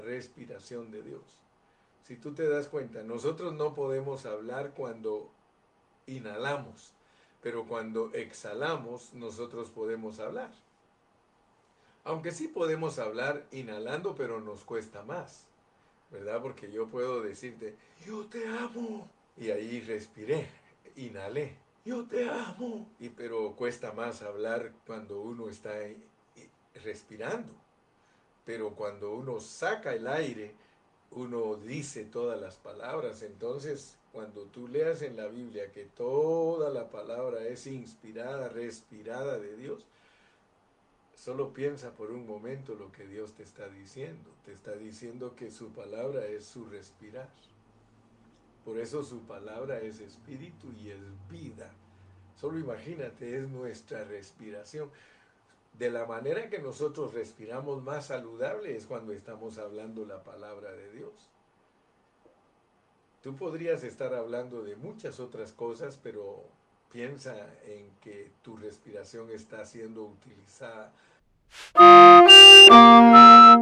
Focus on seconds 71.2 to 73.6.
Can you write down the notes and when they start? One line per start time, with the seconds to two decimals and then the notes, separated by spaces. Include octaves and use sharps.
71.78 F4 D#6
72.28 G4 F7
72.70 A#3 D6
73.13 E6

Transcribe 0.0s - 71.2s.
respiración de Dios. Si tú te das cuenta, nosotros no podemos hablar cuando inhalamos, pero cuando exhalamos, nosotros podemos hablar. Aunque sí podemos hablar inhalando, pero nos cuesta más, ¿verdad? Porque yo puedo decirte, yo te amo. Y ahí respiré, inhalé, yo te amo. Y pero cuesta más hablar cuando uno está respirando. Pero cuando uno saca el aire, uno dice todas las palabras. Entonces, cuando tú leas en la Biblia que toda la palabra es inspirada, respirada de Dios, Solo piensa por un momento lo que Dios te está diciendo. Te está diciendo que su palabra es su respirar. Por eso su palabra es espíritu y es vida. Solo imagínate, es nuestra respiración. De la manera que nosotros respiramos más saludable es cuando estamos hablando la palabra de Dios. Tú podrías estar hablando de muchas otras cosas, pero Piensa en que tu respiración está siendo utilizada